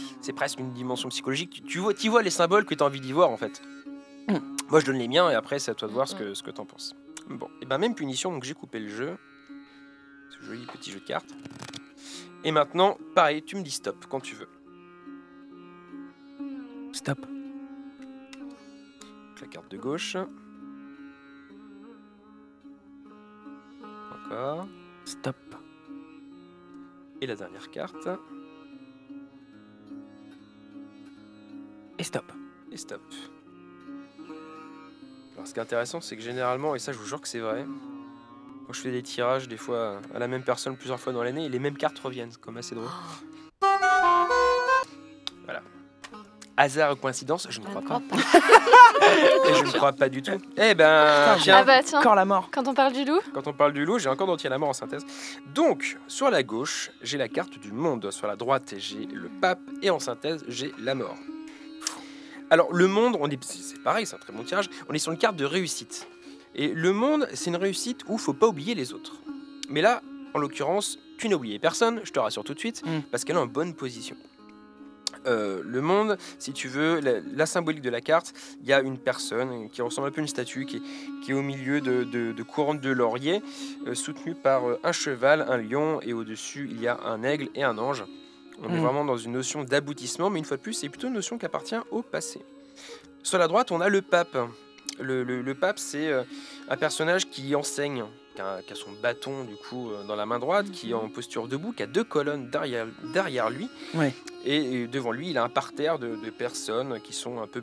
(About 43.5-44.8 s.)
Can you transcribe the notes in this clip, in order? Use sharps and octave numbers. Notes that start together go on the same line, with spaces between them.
G4
F#5
F4
B4
C5